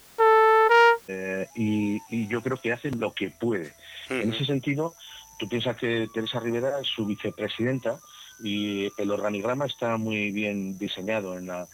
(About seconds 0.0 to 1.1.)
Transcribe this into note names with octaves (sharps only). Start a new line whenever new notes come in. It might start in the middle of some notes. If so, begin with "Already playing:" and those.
A4
A#4